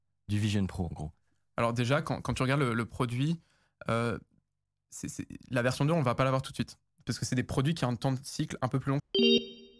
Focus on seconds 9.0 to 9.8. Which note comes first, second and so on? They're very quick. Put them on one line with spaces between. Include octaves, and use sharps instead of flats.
G4 A#3 A#4